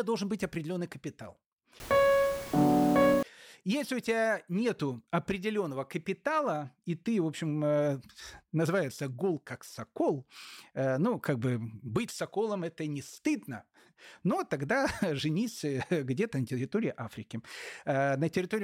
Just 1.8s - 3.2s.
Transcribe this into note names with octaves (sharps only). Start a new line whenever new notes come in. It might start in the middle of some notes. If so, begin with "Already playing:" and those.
C#5
D3 F#3 B3 D4
C#5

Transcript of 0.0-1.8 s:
должен быть определенный капитал.